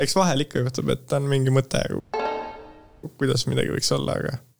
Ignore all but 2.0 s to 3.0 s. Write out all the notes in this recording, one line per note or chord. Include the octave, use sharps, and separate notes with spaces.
A4
C#4
D#4